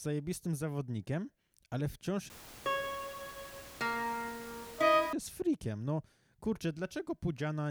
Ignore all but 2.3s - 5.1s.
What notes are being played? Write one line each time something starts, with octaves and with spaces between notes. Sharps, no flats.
C#5
A#3
E4 D#5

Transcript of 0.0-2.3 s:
zajebistym zawodnikiem, ale wciąż